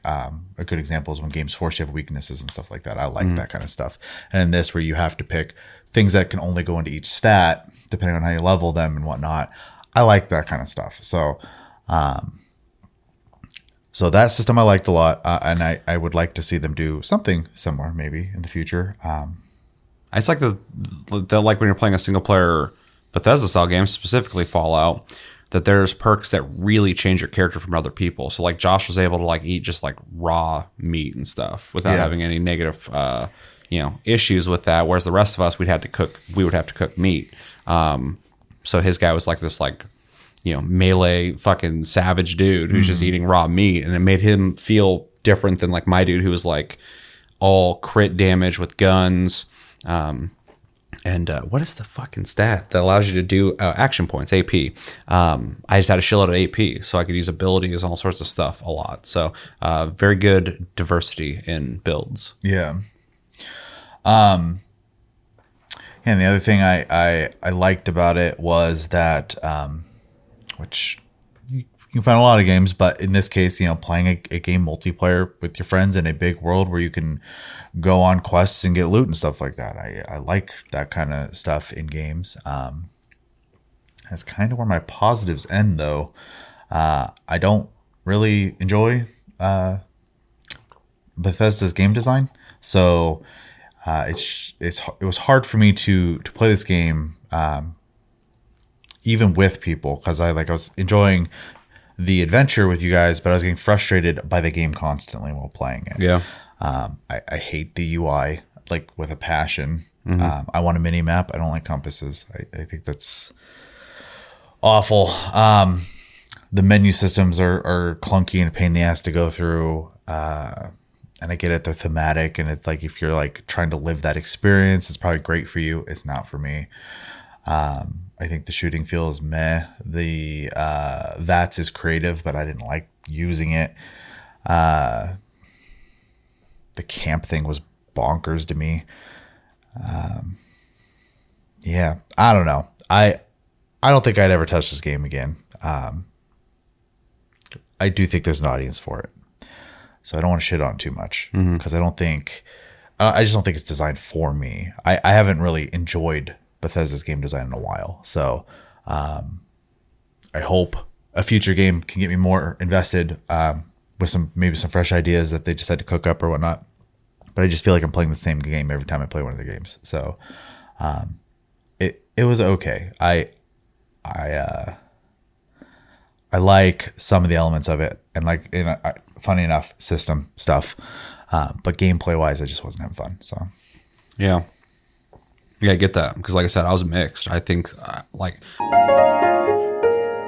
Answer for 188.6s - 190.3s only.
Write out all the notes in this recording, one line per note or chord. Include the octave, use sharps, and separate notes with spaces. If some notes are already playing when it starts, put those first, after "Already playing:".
Already playing: G#5 A#5
F5
C#5
D#5
F4
G#4
A#4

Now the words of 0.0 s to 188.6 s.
Um, a good example is when games force you have weaknesses and stuff like that. I like that kind of stuff. And in this, where you have to pick things that can only go into each stat depending on how you level them and whatnot. I like that kind of stuff. So. Um, so that system I liked a lot, uh, and I, I would like to see them do something similar maybe in the future. Um, I just like the, the like when you're playing a single player Bethesda style game, specifically Fallout, that there's perks that really change your character from other people. So like Josh was able to like eat just like raw meat and stuff without Yeah. having any negative uh, you know issues with that. Whereas the rest of us, we'd had to cook. We would have to cook meat. Um, so his guy was like this like you know melee fucking savage dude who's just eating raw meat, and it made him feel different than like my dude who was like all crit damage with guns. Um, and uh, what is the fucking stat that allows you to do uh, action points AP? Um, I just had a shitload of AP, so I could use abilities and all sorts of stuff a lot. So uh, very good diversity in builds. Yeah. Um. And the other thing I I, I liked about it was that um, which you can find a lot of games, but in this case, you know, playing a, a game multiplayer with your friends in a big world where you can go on quests and get loot and stuff like that. I I like that kind of stuff in games. Um, that's kind of where my positives end, though. Uh, I don't really enjoy uh, Bethesda's game design, so uh, it's it's it was hard for me to to play this game um, even with people because I like I was enjoying the adventure with you guys, but I was getting frustrated by the game constantly while playing it. Yeah. Um, I, I hate the UI like with a passion. Um, I want a mini map. I don't like compasses. I, I think that's awful. Um, the menu systems are, are clunky and a pain in the ass to go through. Uh, and I get it, they're thematic, and it's like if you're like trying to live that experience, it's probably great for you. It's not for me. Um, I think the shooting feels meh. The uh, VATS is creative, but I didn't like using it. Uh, the camp thing was bonkers to me. Um, yeah, I don't know. I I don't think I'd ever touch this game again. Um, I do think there's an audience for it, so I don't want to shit on it too much because I don't think I just don't think it's designed for me. I, I haven't really enjoyed Bethesda's game design in a while, so um, I hope a future game can get me more invested um, with some maybe some fresh ideas that they decide to cook up or whatnot. But I just feel like I'm playing the same game every time I play one of the games. So um, it it was okay. I I uh, I like some of the elements of it, and like in a, funny enough, system stuff. Uh, but gameplay wise, I just wasn't having fun. So Yeah. Yeah, I get that because, like I said, I was mixed. I think, uh, like,